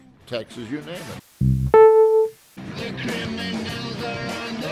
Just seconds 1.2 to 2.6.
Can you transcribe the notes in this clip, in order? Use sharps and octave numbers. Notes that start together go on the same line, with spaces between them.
C2
A4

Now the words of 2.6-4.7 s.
it.